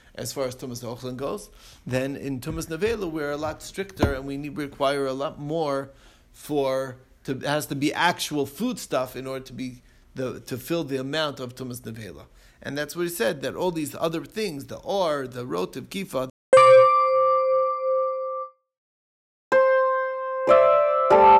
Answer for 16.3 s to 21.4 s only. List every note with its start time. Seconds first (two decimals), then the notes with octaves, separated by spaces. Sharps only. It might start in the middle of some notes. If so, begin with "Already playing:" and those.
16.53 C5 D6
19.52 C5
20.47 C5 D5 E5
21.10 G3 A3 A4